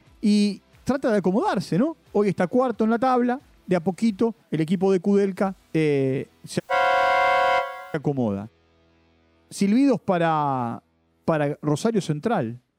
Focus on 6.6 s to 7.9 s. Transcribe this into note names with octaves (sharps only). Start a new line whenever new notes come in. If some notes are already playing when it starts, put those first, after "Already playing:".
C5 C#5 F5 F#5 B5